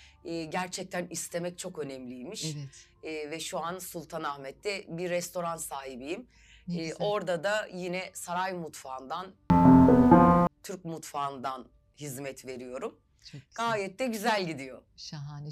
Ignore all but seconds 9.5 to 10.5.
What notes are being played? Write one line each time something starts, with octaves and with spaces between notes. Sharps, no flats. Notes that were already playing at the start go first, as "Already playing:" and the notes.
Already playing: F2
C3
B3
F3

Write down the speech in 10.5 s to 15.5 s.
Türk mutfağından hizmet veriyorum. çok güzel. Gayet de güzel gidiyor. Şahane.